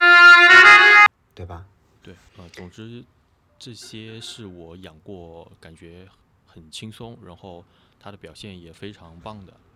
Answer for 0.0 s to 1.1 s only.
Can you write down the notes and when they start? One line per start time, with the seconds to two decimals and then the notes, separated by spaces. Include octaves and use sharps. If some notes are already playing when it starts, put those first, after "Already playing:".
Already playing: F4
0.49 F#4
0.64 G#4
0.79 G#4